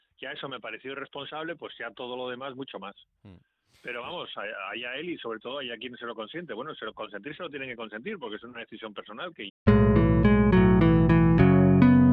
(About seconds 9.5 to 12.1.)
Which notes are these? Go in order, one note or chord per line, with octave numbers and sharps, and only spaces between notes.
B1 A2 G#3
E3
G#3
B1 A2 F#3
E3
E3
F#1 F#2 C#3 F#3
B3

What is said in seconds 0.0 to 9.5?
ya eso me pareció irresponsable, pues ya todo lo demás mucho más. Pero vamos, allá él y sobre todo allá quien se lo consiente. Bueno, se lo consentir se lo tienen que consentir porque es una decisión personal que